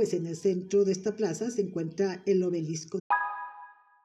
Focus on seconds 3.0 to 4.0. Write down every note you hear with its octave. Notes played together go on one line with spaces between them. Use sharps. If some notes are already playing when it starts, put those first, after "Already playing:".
G#5 B5 D#6 G#6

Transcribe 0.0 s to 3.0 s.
pues en el centro de esta plaza se encuentra el obelisco